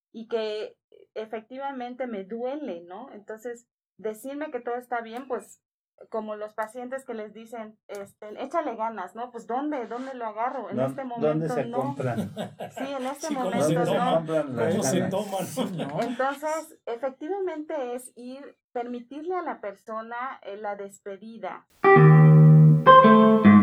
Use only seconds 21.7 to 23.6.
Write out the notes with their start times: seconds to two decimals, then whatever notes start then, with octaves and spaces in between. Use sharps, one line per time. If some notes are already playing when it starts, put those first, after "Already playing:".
21.84 G4
21.96 D#2
22.87 C5
23.04 A3
23.45 G#2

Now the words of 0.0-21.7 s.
y que efectivamente me duele, ¿no? Entonces, decirme que todo está bien, pues como los pacientes que les dicen, este, échale ganas, ¿no? Pues ¿dónde? ¿Dónde lo agarro? En este momento ¿dónde se no. Compran? Sí, en este momento no. ¿Cómo se toman? Entonces, efectivamente es ir, permitirle a la persona eh, la despedida.